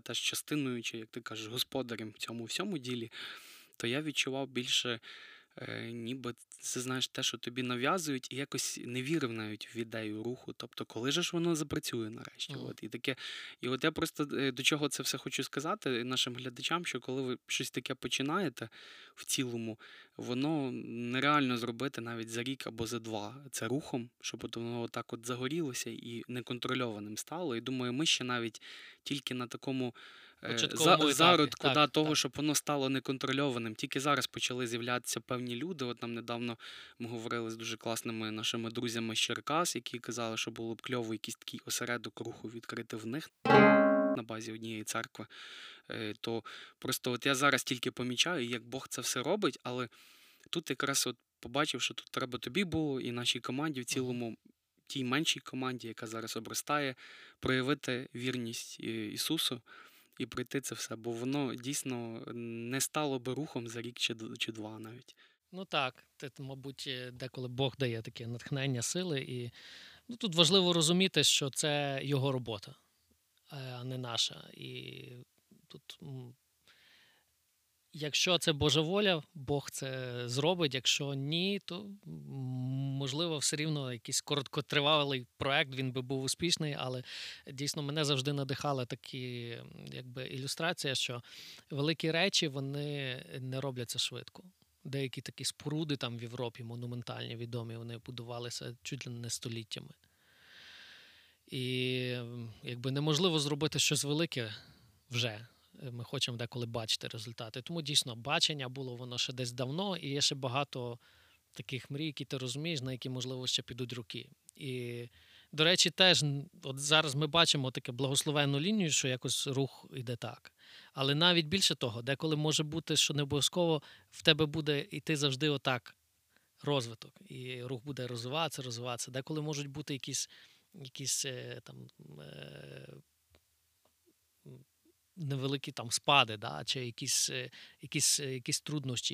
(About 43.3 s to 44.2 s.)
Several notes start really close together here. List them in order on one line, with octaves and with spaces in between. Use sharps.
C4 C#4 G#3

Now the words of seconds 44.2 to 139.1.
на базі однієї церкви. Е, то просто от я зараз тільки помічаю, як Бог це все робить, але тут якраз от побачив, що тут треба тобі було і нашій команді в цілому. Тій меншій команді, яка зараз обростає, проявити вірність е, Ісусу і пройти це все, бо воно дійсно не стало би рухом за рік чи чи два навіть. Ну так, це, мабуть, е, деколи Бог дає таке натхнення сили, і ну, тут важливо розуміти, що це його робота, а не наша. І тут Якщо це Божа воля, Бог це зробить. Якщо ні, то можливо все рівно якийсь короткотривалий проект він би був успішний, але дійсно мене завжди надихала такі якби ілюстрація, що великі речі вони не робляться швидко. Деякі такі споруди там в Європі монументальні, відомі, вони будувалися чуть ли не століттями. І якби неможливо зробити щось велике вже. Е, ми хочемо деколи бачити результати. Тому дійсно бачення було воно ще десь давно, і є ще багато таких мрій, які ти розумієш, на які, можливо, ще підуть руки. І, до речі, теж от зараз ми бачимо таке благословенну лінію, що якось рух іде так. Але навіть більше того, деколи може бути, що не обов'язково в тебе буде йти завжди отак розвиток, і рух буде розвиватися, розвиватися. Деколи можуть бути якісь якісь е, там. Невеликі там спади, да, чи якісь е, якісь, е, якісь труднощі,